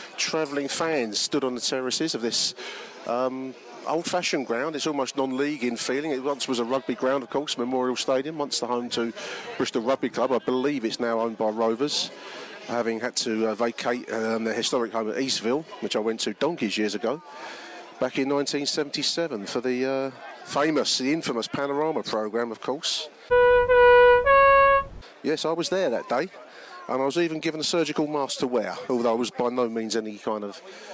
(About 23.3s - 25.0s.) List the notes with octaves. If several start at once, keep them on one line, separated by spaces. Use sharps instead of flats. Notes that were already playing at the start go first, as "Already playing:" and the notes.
Already playing: B4
B4
C#5